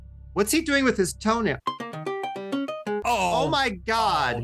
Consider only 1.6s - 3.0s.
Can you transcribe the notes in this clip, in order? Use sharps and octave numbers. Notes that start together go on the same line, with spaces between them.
C6
A#3
D#3
G4
G5
G3
C#4
D#5
G#3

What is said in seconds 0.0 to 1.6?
What's he doing with his toenail?